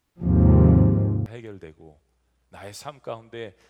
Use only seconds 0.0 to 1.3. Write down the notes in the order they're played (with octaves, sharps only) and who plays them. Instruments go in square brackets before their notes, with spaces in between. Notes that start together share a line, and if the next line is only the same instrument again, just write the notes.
[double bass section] D#2 G#2 C3 F3